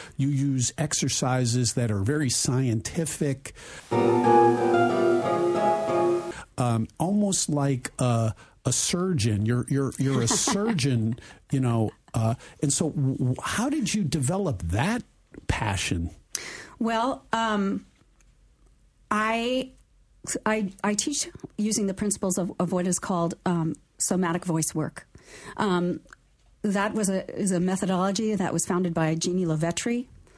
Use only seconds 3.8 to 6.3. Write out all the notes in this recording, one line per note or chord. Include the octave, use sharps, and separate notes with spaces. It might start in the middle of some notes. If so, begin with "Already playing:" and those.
A#2 G3 B3 A#5
A5
A#2 G3 B3 G#5
A#2 G3 B3 G5
F5
A#2 G3 B3 E5
C#3 F3 G#3
C#3 F3 G#3 E5
C#3 F3 G#3